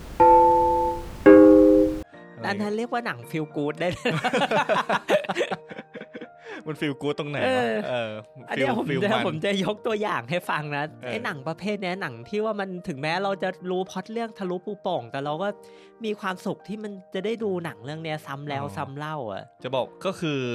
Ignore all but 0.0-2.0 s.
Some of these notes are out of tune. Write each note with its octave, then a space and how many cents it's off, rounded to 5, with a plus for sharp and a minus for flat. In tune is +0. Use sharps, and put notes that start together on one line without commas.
F4 -30 B4 +30 A5 +0
D#4 +0 G4 +40 C5 -20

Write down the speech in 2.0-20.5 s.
อะไรอันเงี้นั้ยนเรียกว่าหนังฟิลกูดได้เลยมันฟีลกู๊ดตรงไหนเอวะอเอออันเนี้ยผมฟีลจะมันผมจะยกตัวอย่างให้ฟังนะเออไอ้หนังประเภทเนี้ยหนังที่ว่ามันถึงแม้เราจะรู้พล็อตเรื่องทะลุปูโป่งแต่เราก็มีความสุขที่มันจะได้ดูหนังเรื่องเนี้ยซ้ำแล้วซ้ำเล่าอะจะบอกก็คือ